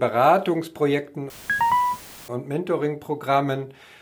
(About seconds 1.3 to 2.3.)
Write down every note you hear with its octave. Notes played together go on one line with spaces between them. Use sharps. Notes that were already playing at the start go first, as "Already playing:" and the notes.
G#6
A#5
B5